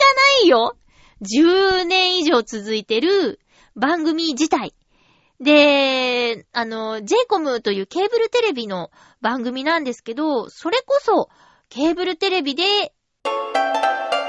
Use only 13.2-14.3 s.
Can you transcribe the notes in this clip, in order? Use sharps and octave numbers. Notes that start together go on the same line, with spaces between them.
F4 A4 C#5
C#4 E5 G5
A5
F3 E5 G5
C#4 D5 F5